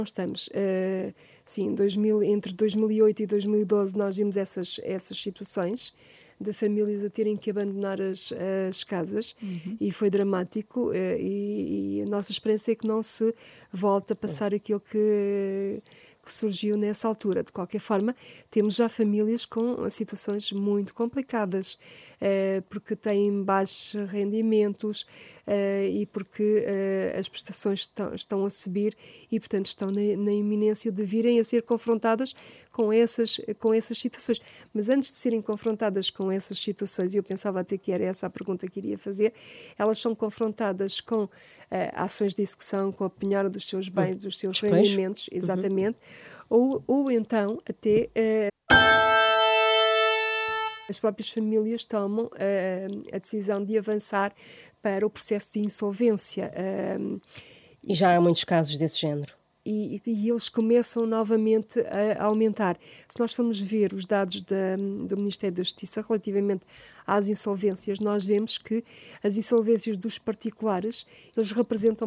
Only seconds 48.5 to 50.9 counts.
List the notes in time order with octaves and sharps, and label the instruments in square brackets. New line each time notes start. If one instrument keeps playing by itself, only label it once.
[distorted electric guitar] A4 [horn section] E5 [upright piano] G6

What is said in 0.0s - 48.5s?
estamos. Uh, sim, 2000, entre 2008 e 2012 nós vimos essas, essas situações de famílias a terem que abandonar as, as casas uhum. e foi dramático eh, e, e, a nossa esperança é que não se volte a passar aquilo que, que surgiu nessa altura. De qualquer forma, temos já famílias com situações muito complicadas, eh, porque têm baixos rendimentos eh, e porque eh, as prestações estão, estão a subir e, portanto, estão na, na iminência de virem a ser confrontadas com essas, com essas situações. Mas antes de serem confrontadas com essas situações, e eu pensava até que era essa a pergunta que iria fazer, elas são confrontadas com uh, ações de execução, com a penhora dos seus bens, dos seus rendimentos, uhum. exatamente, uhum. Ou, ou então até uh,